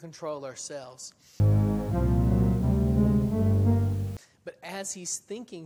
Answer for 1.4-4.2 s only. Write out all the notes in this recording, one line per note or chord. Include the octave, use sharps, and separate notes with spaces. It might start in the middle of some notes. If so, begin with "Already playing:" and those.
Already playing: G#1 G#2
C2 A#2 F3
F#3
D2 C3 G3
G#3
G1 G2 A3
A#3